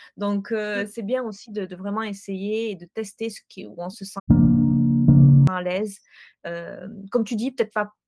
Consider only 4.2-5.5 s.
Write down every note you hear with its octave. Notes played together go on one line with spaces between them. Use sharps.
C#3 F3 A#3 D4
C#3 F3 A#3 D4